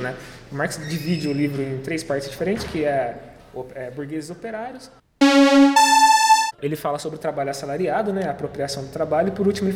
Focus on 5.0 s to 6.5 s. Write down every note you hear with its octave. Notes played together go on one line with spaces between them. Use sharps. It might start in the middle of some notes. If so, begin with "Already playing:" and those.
C#4
A5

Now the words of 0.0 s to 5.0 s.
Né? O Marx divide o livro em três partes diferentes, que é é, burgueses operários.